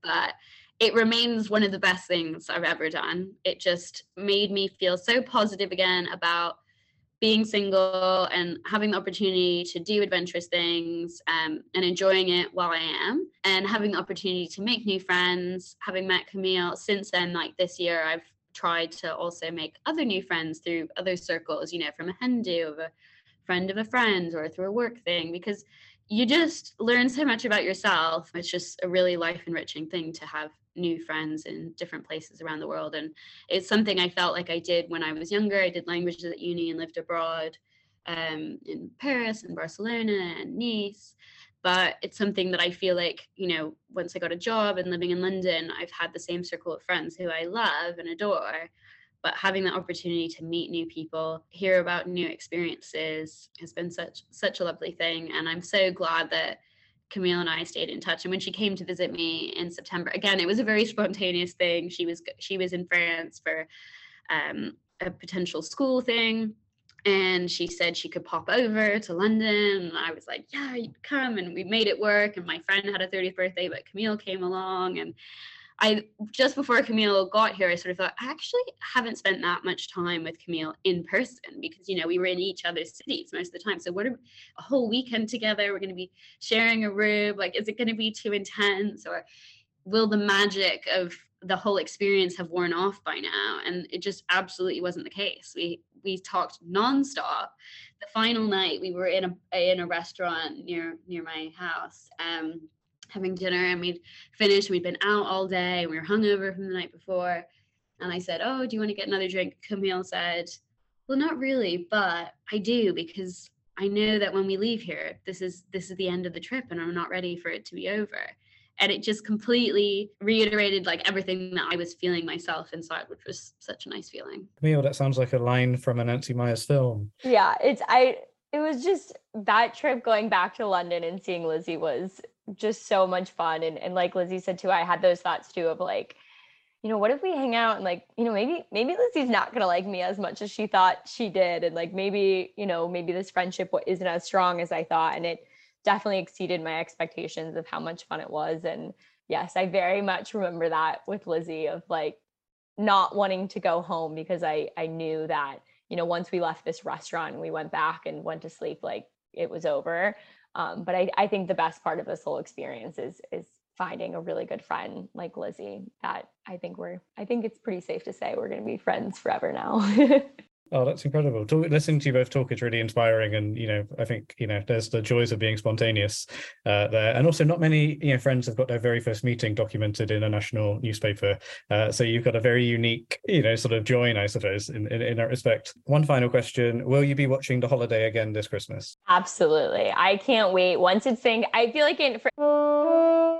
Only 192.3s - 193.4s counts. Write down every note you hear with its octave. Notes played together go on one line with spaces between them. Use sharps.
D4
E4